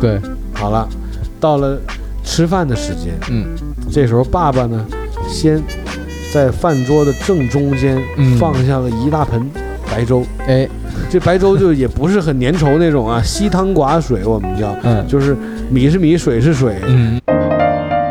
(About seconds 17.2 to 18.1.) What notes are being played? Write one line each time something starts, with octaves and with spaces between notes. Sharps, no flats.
F2 D#3 A#3 D4 C5 D#5
D#5
D5 F5
D5 F5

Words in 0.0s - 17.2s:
对好了，到了吃饭的时间，嗯这时候爸爸呢，先在饭桌的正中间嗯。放下了一大盆白粥。哎。这白粥就也不是很粘稠那种啊，稀汤寡水，我们叫，嗯。就是米是米，水是水，嗯。